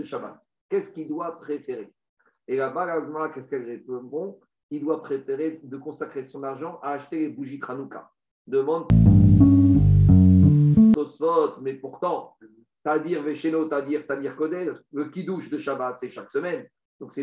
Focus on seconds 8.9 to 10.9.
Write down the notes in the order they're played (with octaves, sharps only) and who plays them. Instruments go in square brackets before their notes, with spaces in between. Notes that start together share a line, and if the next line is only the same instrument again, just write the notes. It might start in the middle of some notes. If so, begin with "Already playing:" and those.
Already playing: [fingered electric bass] A1
G2
C#4
G1
F#2
D3
A3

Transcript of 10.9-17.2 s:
Tosfot, mais pourtant, Tadir Vesheno, Tadir, Tadir Kodel, le kidouche de Shabbat, c'est chaque semaine. Donc c'est